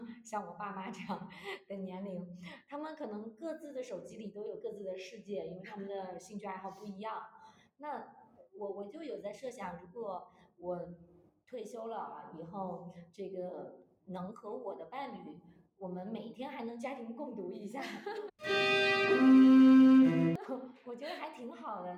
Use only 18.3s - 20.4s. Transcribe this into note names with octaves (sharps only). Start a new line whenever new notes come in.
G4 D#5
C4
E3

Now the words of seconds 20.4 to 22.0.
我觉得还挺好的。